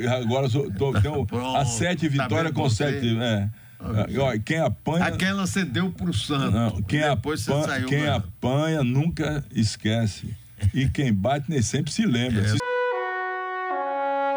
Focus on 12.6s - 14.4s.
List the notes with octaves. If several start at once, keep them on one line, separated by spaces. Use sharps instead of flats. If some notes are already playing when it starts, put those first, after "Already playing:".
Already playing: B4
F#4
C#4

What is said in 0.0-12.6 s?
agora sou, tô, tenho Pronto, a sete tá vitórias com sete. É. Quem apanha. Aquela você deu pro Santos. Não, quem depois apanha, você saiu. Quem apanha nunca esquece. E quem bate nem sempre se lembra. É, se